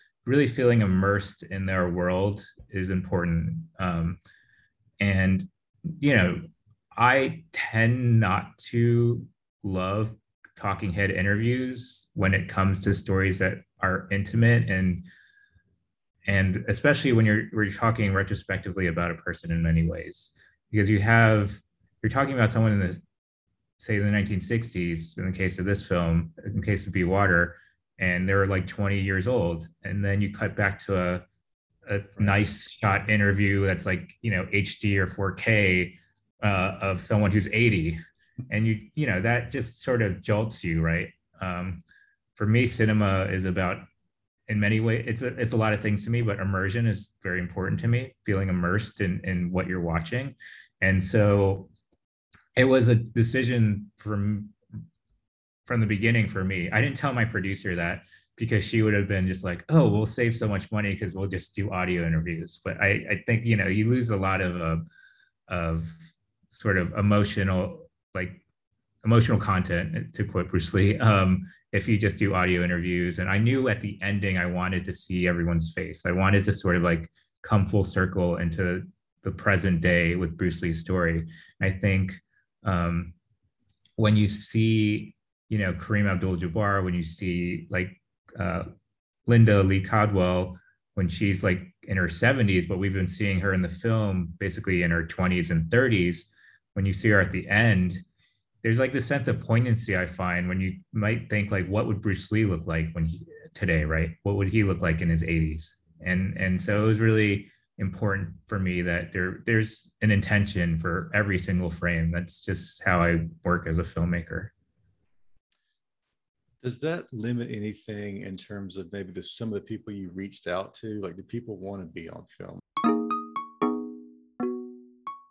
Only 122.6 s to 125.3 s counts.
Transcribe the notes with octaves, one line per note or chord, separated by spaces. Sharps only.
C#6
A#3 D#4 G#4 D#6
D#6
C#6
B3 D#4 G#4 C#6
B3 F#4
C#6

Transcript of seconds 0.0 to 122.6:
really feeling immersed in their world is important. Um, and you know, I tend not to love talking head interviews when it comes to stories that are intimate and and especially when you're we're talking retrospectively about a person in many ways. Because you have you're talking about someone in the say the 1960s in the case of this film in the case of be water and they're like 20 years old and then you cut back to a a nice shot interview that's like you know HD or 4K uh, of someone who's 80, and you you know that just sort of jolts you, right? Um, for me, cinema is about in many ways it's a, it's a lot of things to me, but immersion is very important to me. Feeling immersed in in what you're watching, and so it was a decision from from the beginning for me. I didn't tell my producer that because she would have been just like, oh, we'll save so much money because we'll just do audio interviews. But I, I think, you know, you lose a lot of, uh, of sort of emotional, like emotional content, to quote Bruce Lee, um, if you just do audio interviews. And I knew at the ending, I wanted to see everyone's face. I wanted to sort of like come full circle into the present day with Bruce Lee's story. I think um, when you see, you know, Kareem Abdul-Jabbar, when you see like uh, Linda Lee Cadwell when she's like in her 70s, but we've been seeing her in the film basically in her 20s and 30s. When you see her at the end, there's like this sense of poignancy I find when you might think like, what would Bruce Lee look like when he today, right? What would he look like in his 80s? And and so it was really important for me that there there's an intention for every single frame. That's just how I work as a filmmaker. Does that limit anything in terms of maybe the, some of the people you reached out to? Like, do people want to be on film?